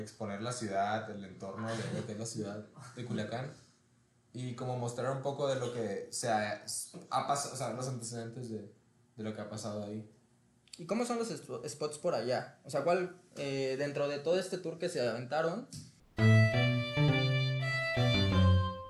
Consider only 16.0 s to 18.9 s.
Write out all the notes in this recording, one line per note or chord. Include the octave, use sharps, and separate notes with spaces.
A2 E5
B2 D5
D3
C3
E5
B2 D5
G2
F#2 C5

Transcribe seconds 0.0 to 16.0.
exponer la ciudad, el entorno de lo que es la ciudad de Culiacán. Y como mostrar un poco de lo que se ha, ha pasado, o sea, los antecedentes de, de lo que ha pasado ahí. ¿Y cómo son los spots por allá? O sea, ¿cuál, eh, dentro de todo este tour que se aventaron